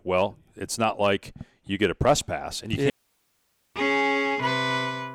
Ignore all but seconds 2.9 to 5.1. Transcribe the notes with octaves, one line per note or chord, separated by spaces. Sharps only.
C#4 G#4
C3 B4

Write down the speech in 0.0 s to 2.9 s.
Well, it's not like you get a press pass and you Yeah.